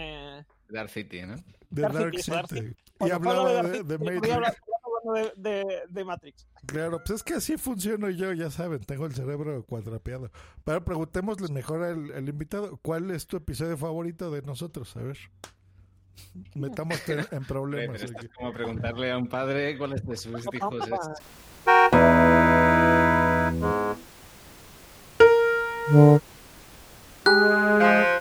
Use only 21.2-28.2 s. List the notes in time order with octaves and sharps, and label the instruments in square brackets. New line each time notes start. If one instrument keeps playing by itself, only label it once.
[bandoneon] F#4 A#4 G5
[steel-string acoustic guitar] E2 [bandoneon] D#4 E4 B4
[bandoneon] G#2 G#3
[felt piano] A#4
[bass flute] D3
[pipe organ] G#3 [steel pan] G4 G#4 [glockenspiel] F#6
[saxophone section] F3